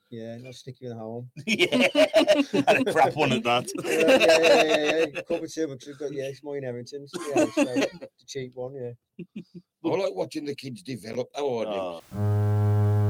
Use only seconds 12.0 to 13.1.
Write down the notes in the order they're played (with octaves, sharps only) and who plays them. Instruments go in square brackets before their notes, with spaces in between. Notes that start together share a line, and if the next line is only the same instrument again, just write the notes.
[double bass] G#2